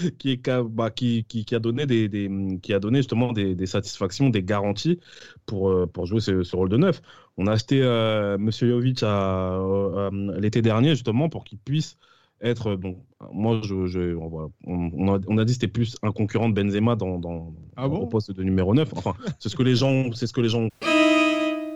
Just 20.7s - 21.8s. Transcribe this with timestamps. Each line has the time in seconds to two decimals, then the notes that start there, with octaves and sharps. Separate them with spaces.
20.82 D#4 E4 D#5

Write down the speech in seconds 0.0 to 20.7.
qui, bah, qui, qui, a donné, des, des, qui a donné justement des, des, satisfactions, des garanties pour, euh, pour jouer ce, rôle de neuf. On a acheté euh, Monsieur Jovic euh, l'été dernier justement pour qu'il puisse être bon moi je, je on, a, on, a, dit c'était plus un concurrent de Benzema dans, dans, ah au poste de numéro 9 enfin c'est ce que les gens c'est ce que les gens ont